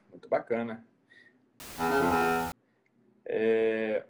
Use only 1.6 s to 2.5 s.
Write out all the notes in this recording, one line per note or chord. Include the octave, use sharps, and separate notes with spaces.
E2
C#3
F2
E2